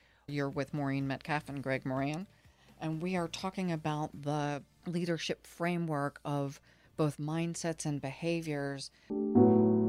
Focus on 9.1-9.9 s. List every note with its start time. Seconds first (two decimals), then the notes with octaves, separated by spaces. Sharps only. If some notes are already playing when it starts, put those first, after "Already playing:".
Already playing: A3 D4 G4
9.35 A2 F#3 B3